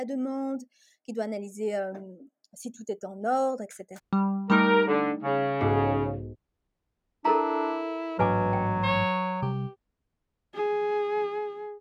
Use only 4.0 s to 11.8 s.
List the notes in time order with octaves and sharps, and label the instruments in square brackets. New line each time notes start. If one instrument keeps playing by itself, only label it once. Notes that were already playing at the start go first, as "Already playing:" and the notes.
[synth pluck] G3
[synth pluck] G3 A3 D#4 [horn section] A#4
[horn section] D3
C#3
[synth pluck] B1 G#2
[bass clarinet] D4 [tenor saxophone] E4 [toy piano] A4 A#4 A#5
[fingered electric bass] A1 G#2 D4 [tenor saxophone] B2 [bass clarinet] F#3 [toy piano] B4 G#5 D6
[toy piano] G5
[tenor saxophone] C#5
[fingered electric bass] C3 G3 [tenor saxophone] G4
[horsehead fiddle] G#4